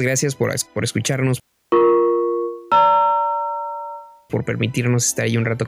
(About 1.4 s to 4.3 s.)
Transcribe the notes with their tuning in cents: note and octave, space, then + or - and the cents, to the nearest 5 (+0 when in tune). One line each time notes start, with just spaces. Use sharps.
F4 +0 A#4 +10 C#6 +0
D5 -20 A#5 -15 E6 +30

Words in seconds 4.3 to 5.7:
por permitirnos estar ahí un rato